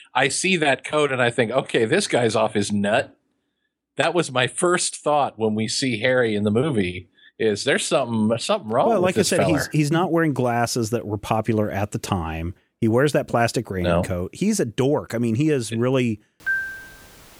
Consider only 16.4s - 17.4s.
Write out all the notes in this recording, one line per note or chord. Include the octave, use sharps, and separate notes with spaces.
G6